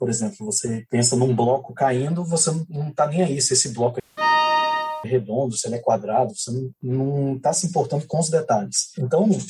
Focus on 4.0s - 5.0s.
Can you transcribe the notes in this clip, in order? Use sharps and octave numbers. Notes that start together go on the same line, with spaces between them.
D#5 A#5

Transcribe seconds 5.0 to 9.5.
é redondo, se ele é quadrado, você não está se importando com os detalhes. Então,